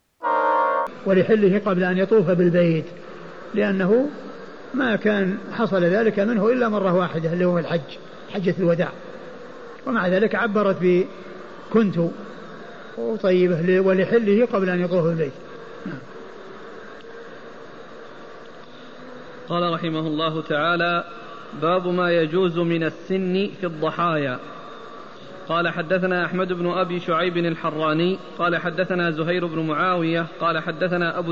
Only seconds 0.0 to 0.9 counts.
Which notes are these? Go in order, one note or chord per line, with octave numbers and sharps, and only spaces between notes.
A#3 D4 D#4 A#4 C5 C#5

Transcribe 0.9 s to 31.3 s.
ولحله قبل أن يطوف بالبيت لأنه ما كان حصل ذلك منه إلا مرة واحدة اللي هو الحج حجة الوداع. ومع ذلك عبرت ب طيبة ولحله قبل أن يطوف بالبيت نعم. قال رحمه الله تعالى باب ما يجوز من السن في الضحايا. قال حدثنا أحمد بن أبي شعيب الحراني قال حدثنا زهير بن معاوية قال حدثنا أبو